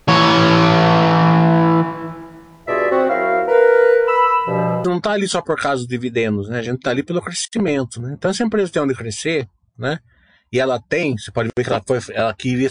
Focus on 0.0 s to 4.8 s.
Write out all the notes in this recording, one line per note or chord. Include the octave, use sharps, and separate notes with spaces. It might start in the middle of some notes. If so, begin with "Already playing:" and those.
E3 C#5
G2 B2 F4 G#4 D5 E5
C4 F#4
F#3 E4 A#4 C5 F5
A#4 B4
B5 E6
G2 B2 F3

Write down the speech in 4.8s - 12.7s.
não está ali só por causa dos dividendos, né? A gente está ali pelo crescimento, né? Então, se a empresa tem onde crescer, né? E ela tem, você pode ver que ela, foi, ela queria